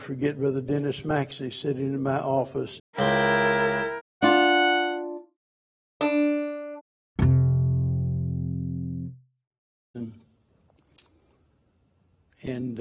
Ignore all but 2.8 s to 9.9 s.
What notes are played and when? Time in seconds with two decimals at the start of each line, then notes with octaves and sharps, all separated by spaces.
2.99 C#2 E4 A#4 G5 C6
4.22 D4 F4 F#5
6.01 D4
7.19 F2 C3